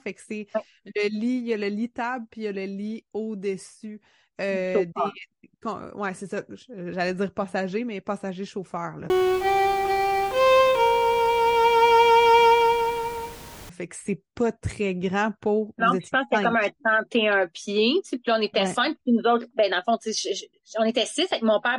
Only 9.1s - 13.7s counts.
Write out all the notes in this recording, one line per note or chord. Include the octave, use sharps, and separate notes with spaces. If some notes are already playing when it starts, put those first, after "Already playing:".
Already playing: F#4
G4
G4
C5
A#4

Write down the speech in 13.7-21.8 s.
Fait que c'est pas très grand pour. Non, je pense que c'est comme un 31 pieds, tu sais, puis on était cinq, puis nous autres, ben, dans le fond, tu sais, on était six avec mon père,